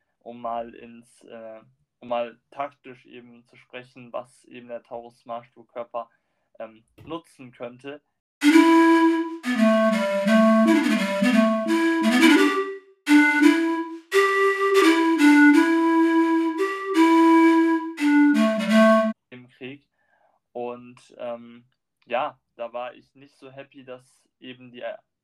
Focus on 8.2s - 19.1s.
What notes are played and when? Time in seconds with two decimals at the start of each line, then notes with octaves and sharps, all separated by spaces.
8.43 D4
8.52 E4
9.45 B3
9.57 A3
9.92 G3
10.27 A3
10.67 E4
10.75 D4
10.83 B3
10.90 A3
10.98 G3
11.23 B3
11.33 A3
11.67 E4
12.03 A3
12.11 B3
12.21 E4
12.29 D4
12.38 G4
13.08 D4
13.43 E4
14.13 G4
14.74 G4
14.83 E4
15.18 D4
15.54 E4
16.58 G4
16.94 E4
17.99 D4
18.34 A3
18.59 G3
18.69 A3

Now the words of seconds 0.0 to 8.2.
um mal ins, äh, um mal taktisch eben zu sprechen, was eben der Taurus-Marschflugkörper ähm, nutzen könnte